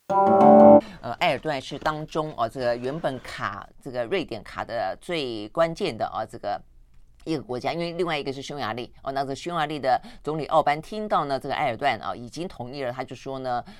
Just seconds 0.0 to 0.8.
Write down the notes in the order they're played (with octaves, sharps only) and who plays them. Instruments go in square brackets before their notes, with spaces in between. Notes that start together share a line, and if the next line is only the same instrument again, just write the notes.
[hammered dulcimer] G3
A2
D3
G2